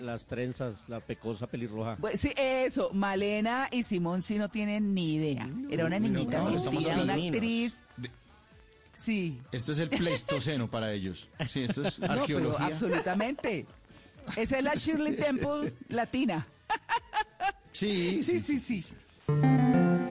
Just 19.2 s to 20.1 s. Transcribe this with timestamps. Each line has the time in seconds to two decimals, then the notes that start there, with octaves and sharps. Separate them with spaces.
19.29 D3
19.43 C4
19.58 B3
19.74 F3